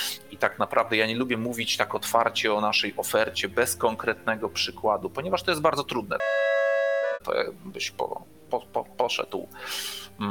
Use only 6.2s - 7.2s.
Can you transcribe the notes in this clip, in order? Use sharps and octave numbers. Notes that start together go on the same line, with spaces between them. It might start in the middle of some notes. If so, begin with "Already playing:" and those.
Already playing: C#5 E5
B4 D5